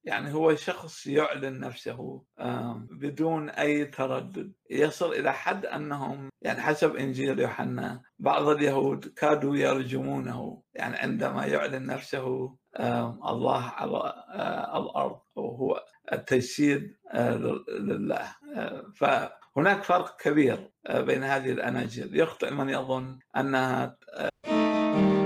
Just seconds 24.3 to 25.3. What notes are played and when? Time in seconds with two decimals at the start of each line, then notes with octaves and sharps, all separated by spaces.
24.45 A3 D#4
24.93 D#3 G3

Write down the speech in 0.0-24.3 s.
يعني هو شخص يعلن نفسه بدون أي تردد. يصل إلى حد أنهم يعني حسب إنجيل يوحنا بعض اليهود كادوا يرجمونه يعني عندما يعلن نفسه الله على آه، الأرض وهو التجسيد آه، لله. آه، فهناك فرق كبير بين هذه الأناجيل. يخطئ من يظن أنها